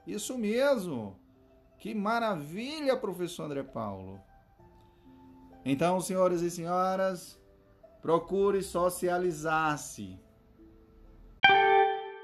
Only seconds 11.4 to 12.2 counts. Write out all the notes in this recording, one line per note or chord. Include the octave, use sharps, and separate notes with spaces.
G4 A4 G5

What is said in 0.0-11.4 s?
Isso mesmo. Que maravilha, professor André Paulo. Então, senhores e senhoras, procure socializar-se.